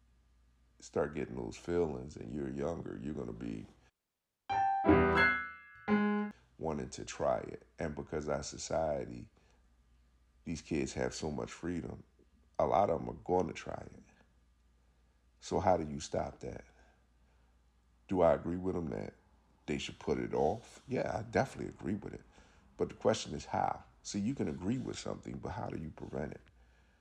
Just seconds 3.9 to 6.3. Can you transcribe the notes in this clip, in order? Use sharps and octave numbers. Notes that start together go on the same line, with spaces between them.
G5 A5
E2 E3 G3 E4
E6 F#6 G#6 C7
G#3